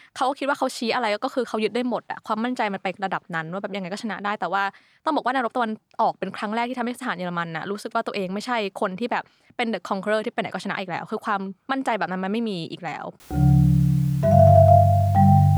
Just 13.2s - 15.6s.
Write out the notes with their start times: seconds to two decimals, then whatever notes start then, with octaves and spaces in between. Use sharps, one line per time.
13.31 D2 C#3 F3
14.23 G2 D3 G3 E5
14.31 F5
14.39 E5
14.47 F5
14.56 E5
14.68 F5
15.14 G2 D3 G3 G5